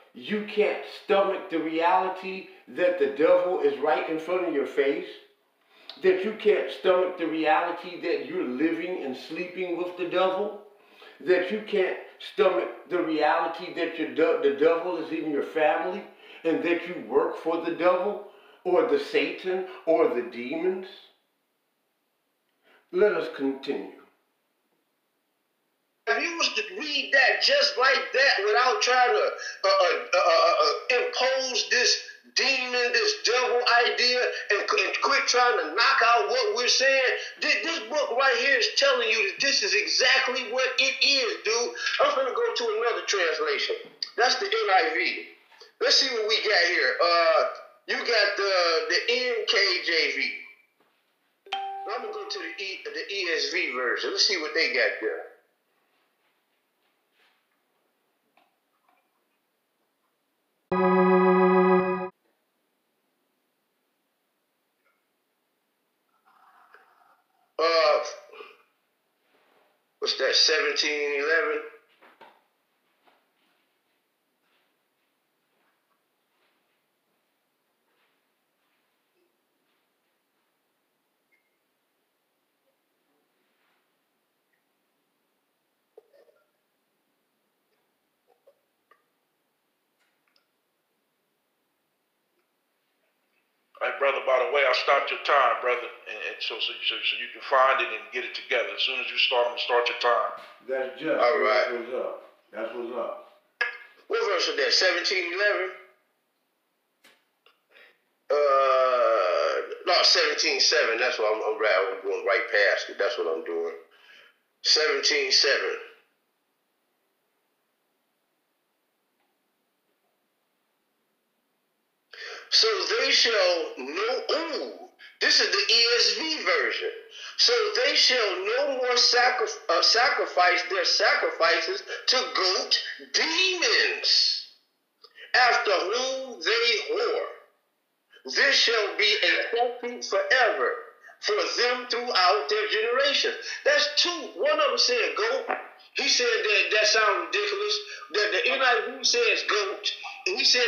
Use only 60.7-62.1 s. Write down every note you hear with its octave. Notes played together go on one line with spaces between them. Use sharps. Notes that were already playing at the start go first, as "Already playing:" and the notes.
F#3 F#4 C#5 G#5 B5 D#6